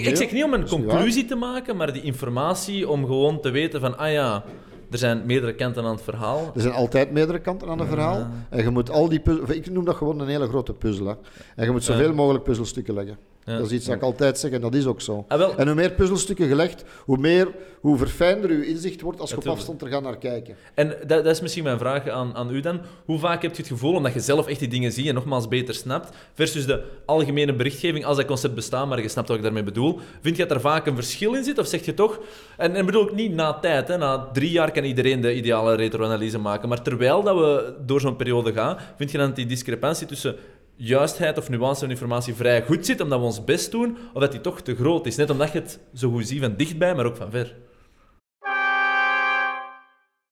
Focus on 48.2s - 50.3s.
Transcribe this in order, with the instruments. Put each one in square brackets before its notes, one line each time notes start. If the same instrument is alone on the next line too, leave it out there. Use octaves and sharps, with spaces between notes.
[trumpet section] C4 G4 G#4 C#5 G5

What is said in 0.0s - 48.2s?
Ik, ik zeg niet om een conclusie te maken, maar die informatie om gewoon te weten van, ah ja, er zijn meerdere kanten aan het verhaal. Er zijn altijd meerdere kanten aan een verhaal. En je moet al die puzzel... Ik noem dat gewoon een hele grote puzzel. Hè. En je moet zoveel mogelijk puzzelstukken leggen. Dat is iets dat ik altijd zeg en dat is ook zo. Ah, wel. En hoe meer puzzelstukken gelegd, hoe, meer, hoe verfijnder je inzicht wordt als je op afstand er gaat naar kijken. En dat, dat is misschien mijn vraag aan, aan u dan. Hoe vaak heb je het gevoel, omdat je zelf echt die dingen ziet en nogmaals beter snapt, versus de algemene berichtgeving, als dat concept bestaat, maar je snapt wat ik daarmee bedoel, vind je dat er vaak een verschil in zit? Of zeg je toch, en, en bedoel ik niet na tijd, hè, na drie jaar kan iedereen de ideale retroanalyse maken, maar terwijl dat we door zo'n periode gaan, vind je dan die discrepantie tussen juistheid of nuance van informatie vrij goed zit, omdat we ons best doen, of dat die toch te groot is? Net omdat je het zo goed ziet van dichtbij, maar ook van ver.